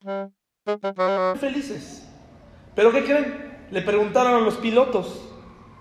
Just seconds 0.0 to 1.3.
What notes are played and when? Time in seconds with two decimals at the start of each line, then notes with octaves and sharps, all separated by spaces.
0.04 G3
0.67 G#3
0.84 G3
0.98 F#3
1.08 G3
1.17 F#3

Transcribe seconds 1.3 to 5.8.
felices. Pero ¿qué creen? Le preguntaron a los pilotos,